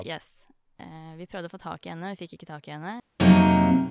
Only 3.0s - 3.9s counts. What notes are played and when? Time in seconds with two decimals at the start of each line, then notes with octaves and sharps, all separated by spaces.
3.20 F2 C3 F#3 A#3 D#4